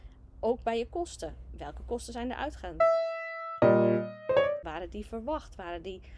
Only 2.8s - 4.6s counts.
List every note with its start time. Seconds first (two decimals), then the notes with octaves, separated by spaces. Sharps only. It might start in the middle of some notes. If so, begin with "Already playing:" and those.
Already playing: E5
3.62 A#2 G3 D#5
4.29 C5
4.37 C#5
4.44 D5